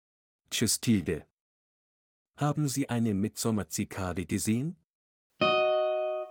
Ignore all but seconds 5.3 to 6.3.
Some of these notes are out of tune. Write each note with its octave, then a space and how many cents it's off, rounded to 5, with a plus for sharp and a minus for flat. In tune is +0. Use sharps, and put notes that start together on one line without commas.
F#4 +0 D#5 +0